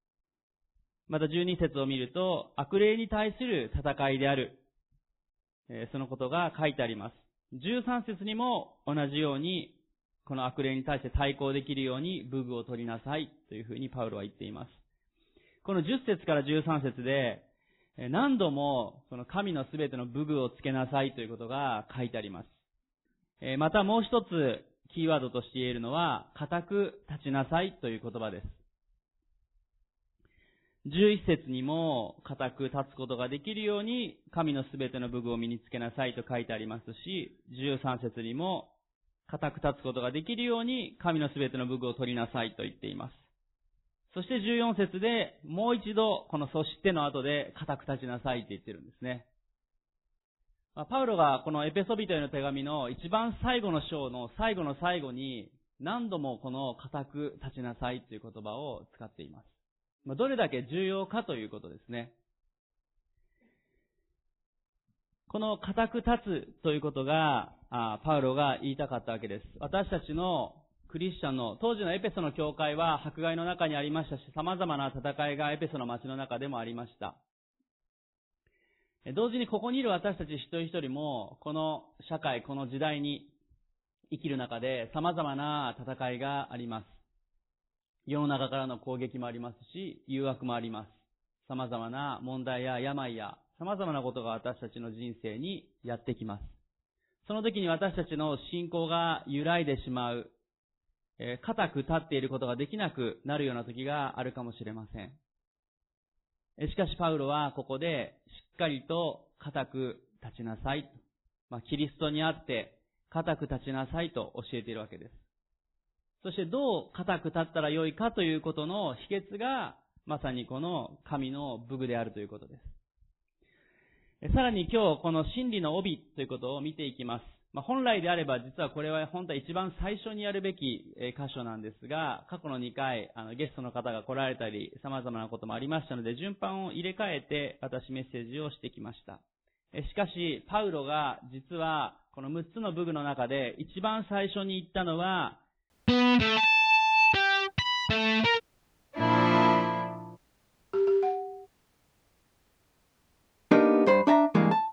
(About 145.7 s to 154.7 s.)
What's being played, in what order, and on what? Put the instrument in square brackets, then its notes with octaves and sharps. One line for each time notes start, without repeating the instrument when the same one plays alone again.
[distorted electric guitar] B3
A3
A5
G4
B5
A3
A#4
[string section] A#2 F3 D4 E4
[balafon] G4
G4
F#5
[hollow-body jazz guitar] A#3 B3 D4 D#4 G4 A#4
G2 C5 B5
D4 E5 A5 A#5
G2 E3 G#3 A#3
A5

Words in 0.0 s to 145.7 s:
また12節を見ると、悪霊に対する戦いである。そのことが書いてあります。13節にも同じように この悪霊に対して対抗できるように武具を取りなさいというふうにパウロは言っています。この10節から13節で、何度もその神のすべての武具をつけなさいということが書いてあります。またもう一つキーワードとして言えるのは、固く立ちなさいという言葉です。11節にも固く立つことができるように神のすべての武具を身につけなさいと書いてありますし、13節にも 固く立つことができるように神のすべての武具を取りなさいと言っています。そして14節でもう一度このそしての後で固く立ちなさいって言ってるんですね。パウロがこのエペソビトへの手紙の一番最後の章の最後の最後に何度もこの固く立ちなさいという言葉を使っています。どれだけ重要かということですね。この固く立つということが、あパウロが言いたかったわけです。私たちのクリスチャンの、当時のエペソの教会は迫害の中にありましたし、様々な戦いがエペソの街の中でもありました。同時にここにいる私たち一人一人も、この社会、この時代に生きる中で様々な戦いがあります。世の中からの攻撃もありますし、誘惑もあります。様々な問題や病や様々なことが私たちの人生にやってきます。その時に私たちの信仰が揺らいでしまう、えー、固く立っていることができなくなるような時があるかもしれません。しかしパウロはここでしっかりと固く立ちなさい。まあ、キリストにあって固く立ちなさいと教えているわけです。そしてどう固く立ったらよいかということの秘訣がまさにこの神の武具であるということです。さらに今日この真理の帯ということを見ていきます。まあ、本来であれば実はこれは本当は一番最初にやるべき箇所なんですが、過去の2回あのゲストの方が来られたり様々なこともありましたので順番を入れ替えて私メッセージをしてきました。しかし、パウロが実はこの6つの武具の中で一番最初に言ったのは、